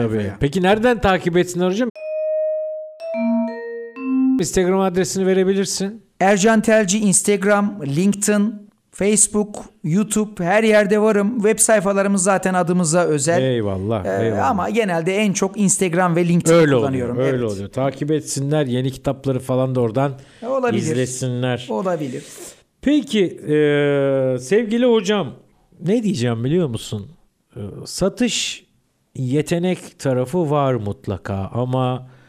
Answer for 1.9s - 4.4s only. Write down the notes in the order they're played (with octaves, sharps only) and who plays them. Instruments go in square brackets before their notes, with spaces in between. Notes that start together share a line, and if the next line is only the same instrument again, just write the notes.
[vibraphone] D#5
E5
A#3
A#4
C4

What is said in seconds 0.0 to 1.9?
sayfaya. Peki nereden takip etsinler hocam?